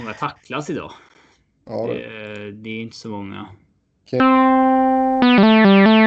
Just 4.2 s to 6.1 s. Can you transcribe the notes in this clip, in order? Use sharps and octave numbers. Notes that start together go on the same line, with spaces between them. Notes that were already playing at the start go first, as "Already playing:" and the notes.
Already playing: C4
B3
G3
A3
G3
A3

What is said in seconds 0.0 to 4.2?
många tacklas idag? Ja, det. Det, det är inte så många. Kan,